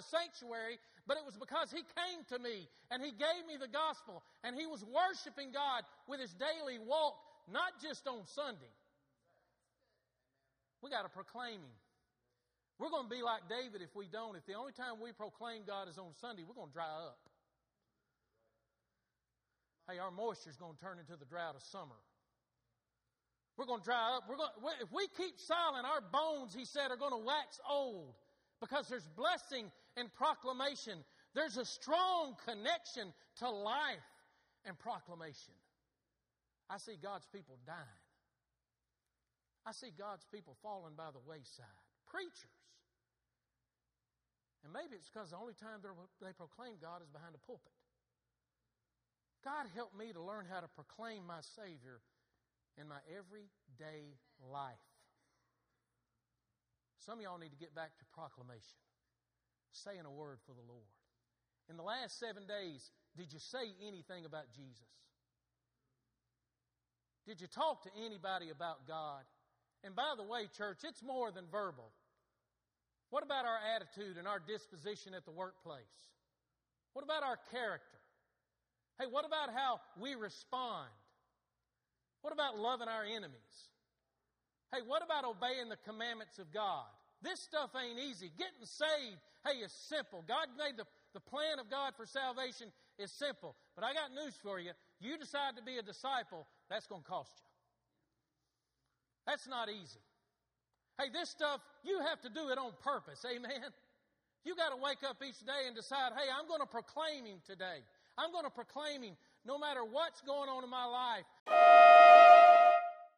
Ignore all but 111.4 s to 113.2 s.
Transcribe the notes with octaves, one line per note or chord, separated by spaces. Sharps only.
D#5 F5